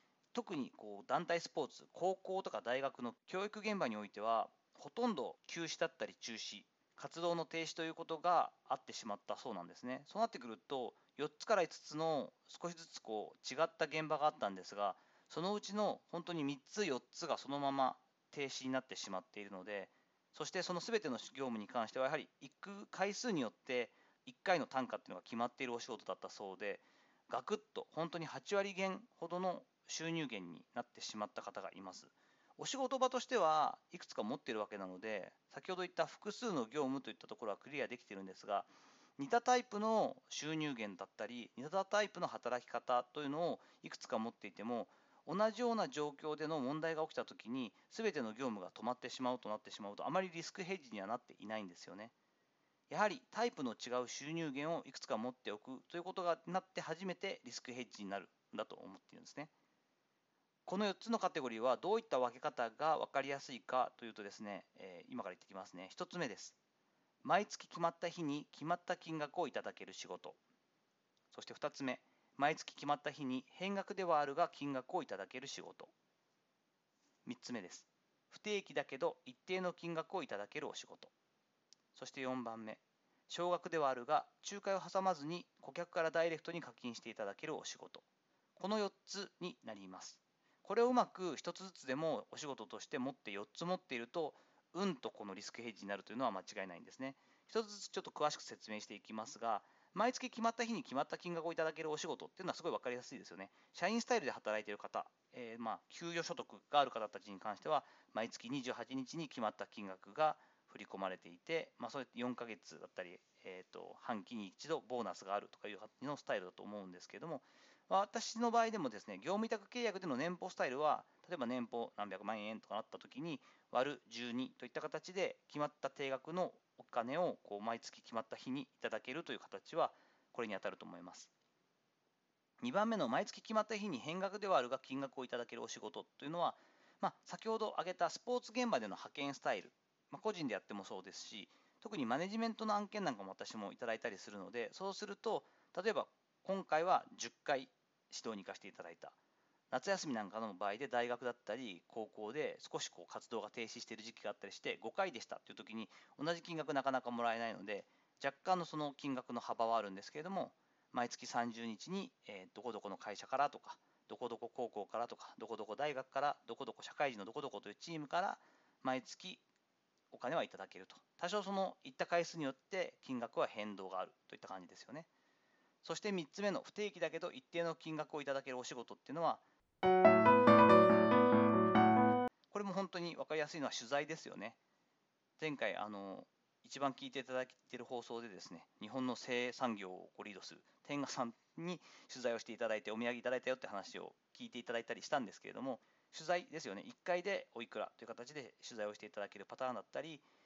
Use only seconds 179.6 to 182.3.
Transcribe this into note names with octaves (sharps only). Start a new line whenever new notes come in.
F#3 F#5
A2 E5
B3 B4
A2 D5
B4
F#3 D5
A2
B3
A2
F#3
A2 F#5
B3